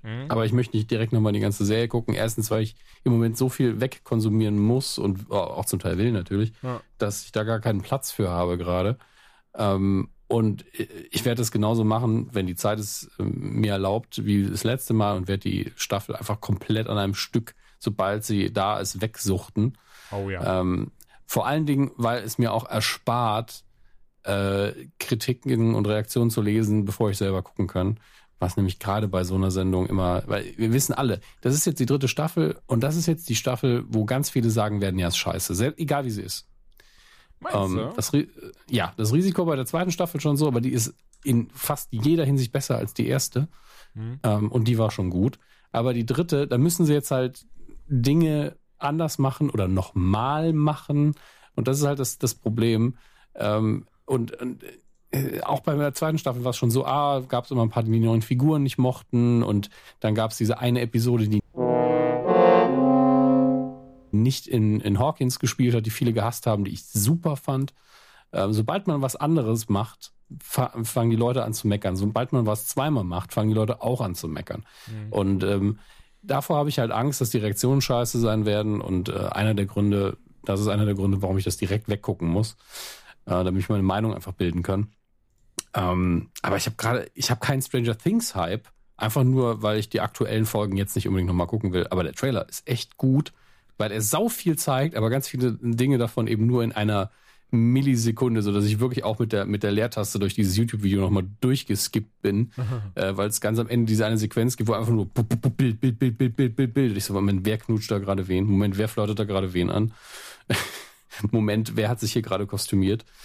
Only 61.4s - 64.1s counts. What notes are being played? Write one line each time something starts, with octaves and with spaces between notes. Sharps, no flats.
B2 D#3 E3
C#3 F3 F#3 A#3 A4 C5
C#3 C4